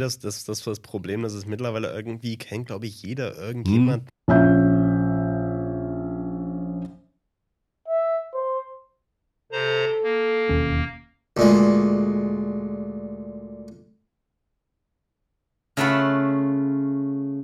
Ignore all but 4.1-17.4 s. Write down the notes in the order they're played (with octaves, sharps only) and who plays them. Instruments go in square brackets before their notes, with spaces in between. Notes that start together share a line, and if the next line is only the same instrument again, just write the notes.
[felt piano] A#1 C#4 E5 G6
[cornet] E5
C5
[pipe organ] C3 C5 A#5 [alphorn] A4
[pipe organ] A#3
[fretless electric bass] E1 D#2 C#4
[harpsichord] D2 A#2 G#3
[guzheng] C#3 A3 F4 E5 F#5 B5